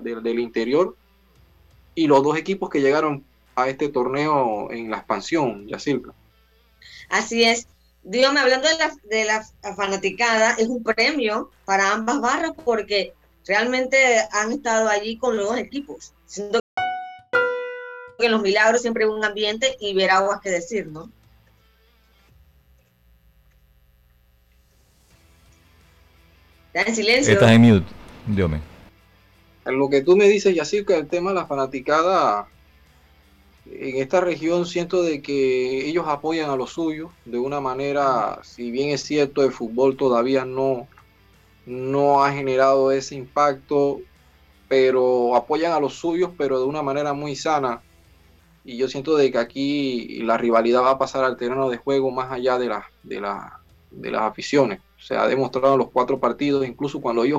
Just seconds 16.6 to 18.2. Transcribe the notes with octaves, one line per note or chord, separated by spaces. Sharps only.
F#5
B4 F6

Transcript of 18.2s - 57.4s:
que en los milagros siempre hay un ambiente y ver aguas que decir, ¿no? Está en silencio. Estás en mute, Diome. En lo que tú me dices, Yacirca, el tema de la fanaticada en esta región siento de que ellos apoyan a los suyos de una manera, si bien es cierto, el fútbol todavía no, no ha generado ese impacto, pero apoyan a los suyos, pero de una manera muy sana. Y yo siento de que aquí la rivalidad va a pasar al terreno de juego más allá de, la, de, la, de las aficiones. Se ha demostrado en los cuatro partidos, incluso cuando ellos